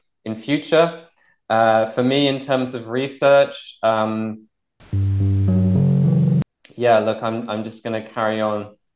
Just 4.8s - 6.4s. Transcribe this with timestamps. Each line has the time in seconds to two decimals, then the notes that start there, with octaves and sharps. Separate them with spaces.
4.93 G2
5.21 G2
5.48 F#3
5.75 C#3
6.04 E3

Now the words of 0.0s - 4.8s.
in future. Uh, for me, in terms of research, um,